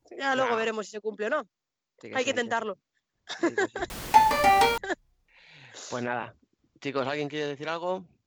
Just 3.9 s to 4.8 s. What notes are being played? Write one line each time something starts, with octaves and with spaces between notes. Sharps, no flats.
A5
D5
G4
A#4